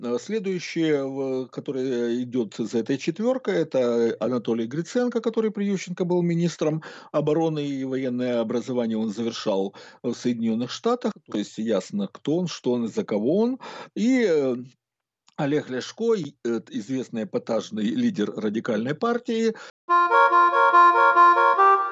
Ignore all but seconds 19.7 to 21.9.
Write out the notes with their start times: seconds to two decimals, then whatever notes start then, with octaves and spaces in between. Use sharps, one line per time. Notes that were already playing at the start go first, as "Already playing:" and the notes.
19.89 F4
20.10 A#4 C#5
20.31 F4
20.52 A#4 C#5
20.73 F4
20.94 A#4 C#5
21.15 F4
21.36 A#4 C#5
21.57 G4